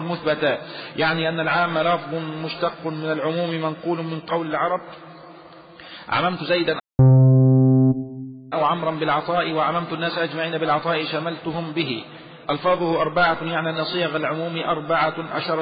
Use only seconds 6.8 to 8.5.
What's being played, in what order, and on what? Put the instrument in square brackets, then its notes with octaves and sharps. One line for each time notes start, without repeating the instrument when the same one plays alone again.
[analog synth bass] C3